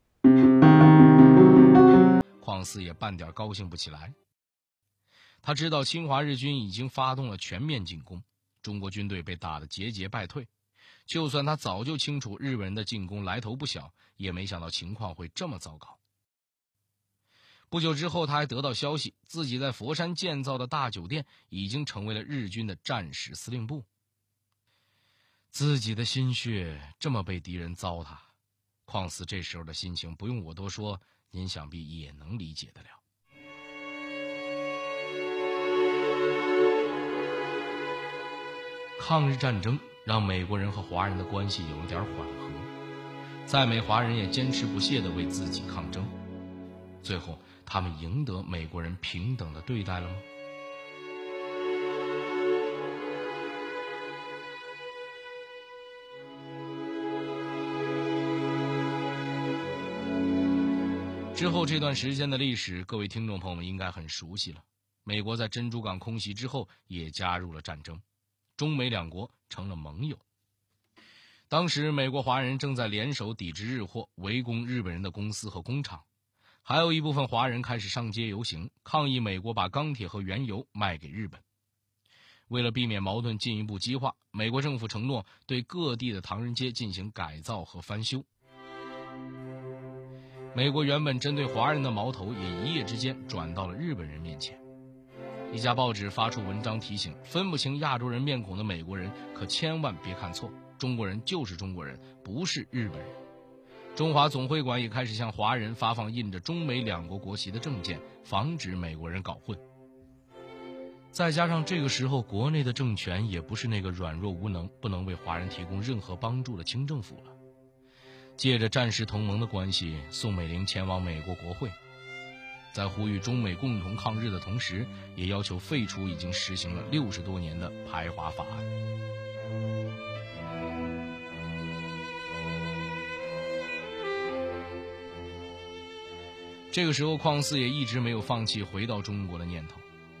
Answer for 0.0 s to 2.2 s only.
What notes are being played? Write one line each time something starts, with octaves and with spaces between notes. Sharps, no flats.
C3
C3
D#3
D#3
C3
C3
F#3
C3
F#4
F#3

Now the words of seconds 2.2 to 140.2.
邝四也半点高兴不起来。他知道侵华日军已经发动了全面进攻，中国军队被打得节节败退。就算他早就清楚日本人的进攻来头不小，也没想到情况会这么糟糕。不久之后，他还得到消息，自己在佛山建造的大酒店已经成为了日军的战时司令部。自己的心血这么被敌人糟蹋，况四这时候的心情不用我多说，您想必也能理解得了。抗日战争让美国人和华人的关系有了点缓和，在美华人也坚持不懈地为自己抗争，最后他们赢得美国人平等的对待了吗？之后这段时间的历史，各位听众朋友们应该很熟悉了。美国在珍珠港空袭之后也加入了战争，中美两国成了盟友。当时美国华人正在联手抵制日货，围攻日本人的公司和工厂，还有一部分华人开始上街游行，抗议美国把钢铁和原油卖给日本。为了避免矛盾进一步激化，美国政府承诺对各地的唐人街进行改造和翻修。美国原本针对华人的矛头也一夜之间转到了日本人面前。一家报纸发出文章提醒：分不清亚洲人面孔的美国人可千万别看错，中国人就是中国人，不是日本人。中华总会馆也开始向华人发放印着中美两国国旗的证件，防止美国人搞混。再加上这个时候国内的政权也不是那个软弱无能、不能为华人提供任何帮助的清政府了。借着战时同盟的关系，宋美龄前往美国国会，在呼吁中美共同抗日的同时，也要求废除已经实行了六十多年的排华法案。这个时候，邝嗣也一直没有放弃回到中国的念头。